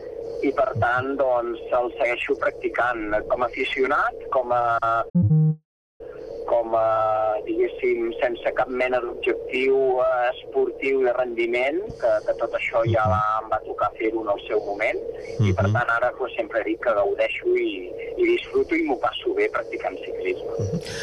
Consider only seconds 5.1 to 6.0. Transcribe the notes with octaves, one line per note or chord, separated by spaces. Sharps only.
F3
G#2
D#3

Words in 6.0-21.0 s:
com a, diguéssim, sense cap mena d'objectiu eh, esportiu de rendiment, que, que tot això ja va, em va tocar fer-ho en el seu moment, i per tant ara pues, sempre dic que gaudeixo i, i disfruto i m'ho passo bé practicant ciclisme.